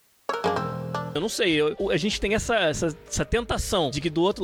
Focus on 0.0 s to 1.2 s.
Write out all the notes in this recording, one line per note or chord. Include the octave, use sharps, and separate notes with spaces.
A#4 C#5 E6 F#6
F#2 G#3 A#3 D4
E1 C4 C5 E6
D4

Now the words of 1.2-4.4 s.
eu não sei, eu, a gente tem essa, essa, essa tentação de que do outro